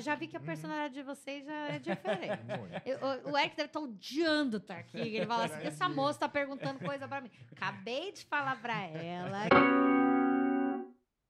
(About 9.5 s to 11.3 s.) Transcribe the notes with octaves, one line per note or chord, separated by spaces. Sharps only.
B3 C#4 F#4 G4 C#5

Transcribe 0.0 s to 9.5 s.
já vi que a Uhum. personalidade de vocês já é diferente. Muito. Eu- o, o Eric deve estar odiando estar aqui. Ele fala assim: essa moça tá perguntando coisa pra mim. Acabei de falar pra ela